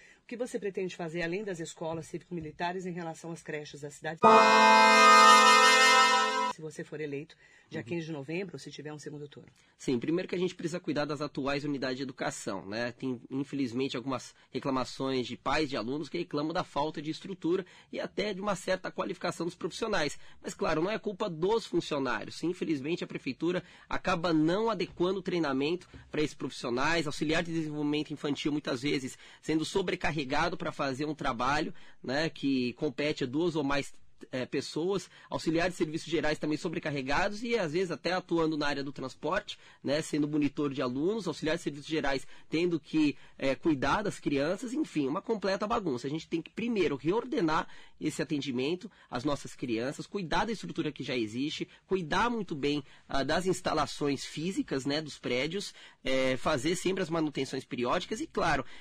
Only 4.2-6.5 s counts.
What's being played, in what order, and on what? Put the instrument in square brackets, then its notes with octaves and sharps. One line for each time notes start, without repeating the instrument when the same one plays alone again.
[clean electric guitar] A3 [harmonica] C4 B4 [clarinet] D#6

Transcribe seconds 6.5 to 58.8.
se você for eleito, dia uhum. 15 de novembro, ou se tiver um segundo turno? Sim, primeiro que a gente precisa cuidar das atuais unidades de educação, né? Tem, infelizmente, algumas reclamações de pais de alunos que reclamam da falta de estrutura e até de uma certa qualificação dos profissionais. Mas, claro, não é culpa dos funcionários. Infelizmente, a prefeitura acaba não adequando o treinamento para esses profissionais, auxiliar de desenvolvimento infantil, muitas vezes, sendo sobrecarregado carregado para fazer um trabalho né, que compete a duas ou mais é, pessoas, auxiliares de serviços gerais também sobrecarregados e às vezes até atuando na área do transporte, né, sendo monitor de alunos, auxiliares de serviços gerais tendo que é, cuidar das crianças, enfim, uma completa bagunça. A gente tem que primeiro reordenar esse atendimento às nossas crianças, cuidar da estrutura que já existe, cuidar muito bem ah, das instalações físicas, né, dos prédios, é, fazer sempre as manutenções periódicas e, claro,